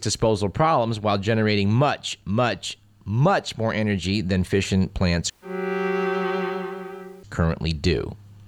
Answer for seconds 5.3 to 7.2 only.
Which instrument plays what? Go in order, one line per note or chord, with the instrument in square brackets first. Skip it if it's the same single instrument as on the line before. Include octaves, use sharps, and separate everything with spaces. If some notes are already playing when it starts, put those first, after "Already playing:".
[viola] F#3 G4